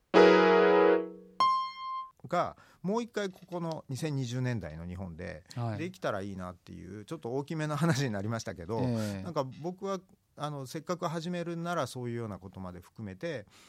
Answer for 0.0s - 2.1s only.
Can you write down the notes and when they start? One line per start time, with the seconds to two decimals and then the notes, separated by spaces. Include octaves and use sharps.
0.14 F#3 E4 G#4 A#4 B4
1.40 C6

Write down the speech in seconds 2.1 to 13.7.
がもう一回ここの2020年代の日本ではい。できたらいいなっていうちょっと大きめの話になりましたけど、ええ。なんか僕はあのせっかく始めるならそういうようなことまで含めて